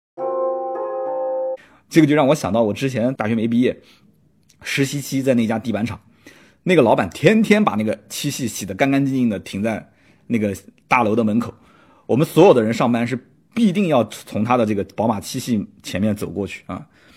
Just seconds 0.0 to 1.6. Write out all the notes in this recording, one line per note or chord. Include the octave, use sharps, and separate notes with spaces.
F3 C4 F#4 A#4
C4 G#4 A#4 A#5
D4 G5 A5